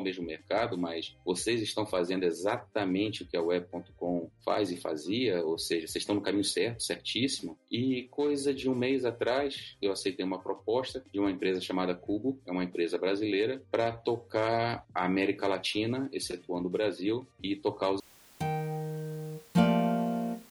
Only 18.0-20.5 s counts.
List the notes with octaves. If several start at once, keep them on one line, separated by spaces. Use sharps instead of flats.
D#3 G5
F3 A3 A#3 F4 G4 D5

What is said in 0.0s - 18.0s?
mesmo mercado, mas vocês estão fazendo exatamente o que a Web.com faz e fazia, ou seja, vocês estão no caminho certo, certíssimo. E coisa de um mês atrás, eu aceitei uma proposta de uma empresa chamada Cubo, é uma empresa brasileira, para tocar a América Latina, excetuando o Brasil, e tocar os